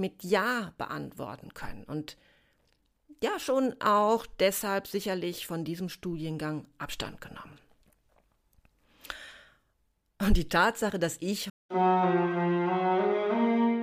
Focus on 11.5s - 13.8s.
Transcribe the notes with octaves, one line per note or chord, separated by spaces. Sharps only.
F#3
F3
F3
F#3
G#3
A#3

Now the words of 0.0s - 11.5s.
mit Ja beantworten können und ja schon auch deshalb sicherlich von diesem Studiengang Abstand genommen. Und die Tatsache, dass ich